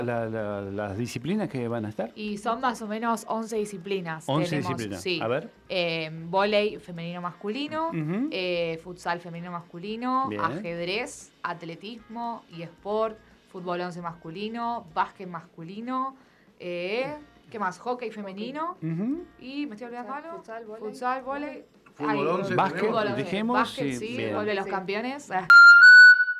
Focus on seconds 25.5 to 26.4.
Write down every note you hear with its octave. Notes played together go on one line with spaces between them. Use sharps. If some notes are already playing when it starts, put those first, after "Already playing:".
Already playing: F6
F#6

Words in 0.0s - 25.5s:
la- las disciplinas que van a estar? Y son más o menos 11 disciplinas. 11 Tenemos, disciplinas. Sí. A ver. Eh, volei femenino masculino, eh, futsal femenino masculino, Bien. ajedrez, atletismo y sport, fútbol 11 masculino, básquet masculino, eh, ¿qué más? Hockey femenino Ujú. y me estoy olvidando algo. Futsal, vóley. Futsal, vóley. Fútbol Ay, 11 Básquet, dijimos, básquet, sí, sí, bien. gol de los Sí. campeones.